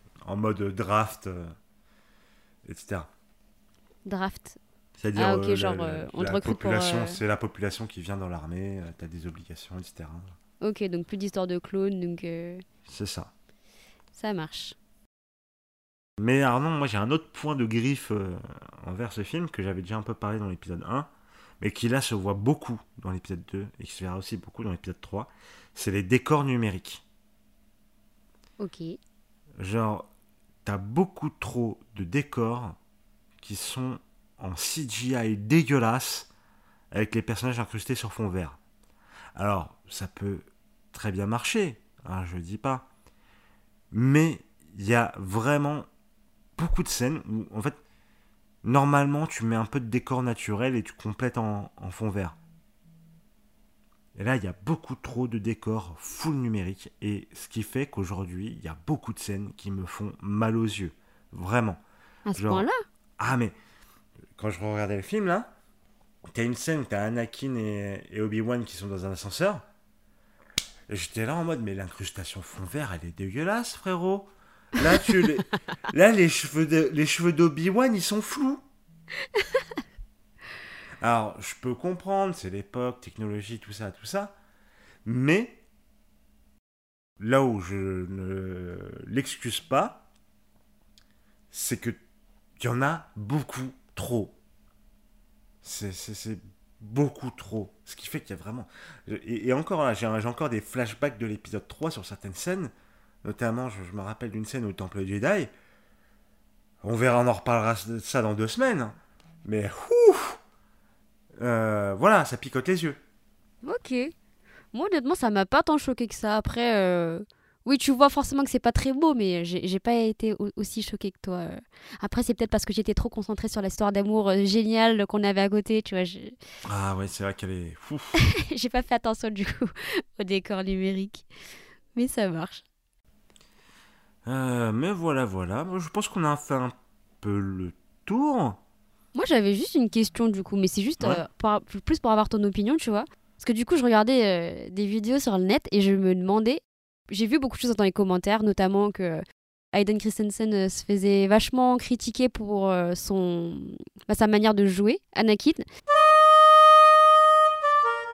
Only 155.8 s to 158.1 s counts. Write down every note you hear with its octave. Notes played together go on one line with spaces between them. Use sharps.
D5
D#5
D5
A#4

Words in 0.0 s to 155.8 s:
En mode draft, euh, etc. Draft. C'est-à-dire, Ah, genre, la, on te recrute population, c'est la population qui vient dans l'armée, t'as des obligations, etc. Ok, donc plus d'histoire de clones, donc C'est ça. ça marche. Mais non, moi j'ai un autre point de griffe euh, envers ce film que j'avais déjà un peu parlé dans l'épisode 1. mais qui là se voit beaucoup dans l'épisode 2 et qui se verra aussi beaucoup dans l'épisode 3, c'est les décors numériques. Ok. Genre, t'as beaucoup trop de décors qui sont en CGI dégueulasse avec les personnages incrustés sur fond vert. Alors, ça peut très bien marcher, hein, je dis pas. Mais il y a vraiment beaucoup de scènes où, en fait, normalement, tu mets un peu de décor naturel et tu complètes en, en fond vert. Et là, il y a beaucoup trop de décors full numérique. Et ce qui fait qu'aujourd'hui, il y a beaucoup de scènes qui me font mal aux yeux. Vraiment. À ce Genre- point-là? Ah, mais quand je regardais le film, là, t'as une scène où t'as Anakin et, et Obi-Wan qui sont dans un ascenseur. Et j'étais là en mode, mais l'incrustation fond vert, elle est dégueulasse, frérot. Là, les, cheveux de- d'Obi-Wan, ils sont flous. Alors, je peux comprendre, c'est l'époque, technologie, tout ça, tout ça. Mais, là où je ne l'excuse pas, c'est que il y en a beaucoup trop. C'est- beaucoup trop. Ce qui fait qu'il y a vraiment... Et, encore j'ai encore des flashbacks de l'épisode 3 sur certaines scènes. Notamment, je, je me rappelle d'une scène au Temple Jedi. On verra, on en reparlera de ça dans deux semaines. Mais, ouf Euh, Voilà, ça picote les yeux. Ok. Moi, honnêtement, ça m'a pas tant choqué que ça. Après, euh, oui, tu vois forcément que c'est pas très beau, mais j'ai pas été au- aussi choquée que toi. Après, c'est peut-être parce que j'étais trop concentrée sur l'histoire d'amour euh, géniale qu'on avait à côté, tu vois. Ah ouais, c'est vrai qu'elle est... J'ai pas fait attention du coup au décor numérique. Mais ça marche. Euh, mais voilà, voilà. Je pense qu'on a fait un peu le tour. Moi, j'avais juste une question du coup, mais c'est juste Ouais. euh, pour- plus pour avoir ton opinion, tu vois. Parce que du coup, je regardais euh, des vidéos sur le net et je me demandais. J'ai vu beaucoup de choses dans les commentaires, notamment que Hayden Christensen se faisait vachement critiquer pour son, bah, sa manière de jouer, Anakin.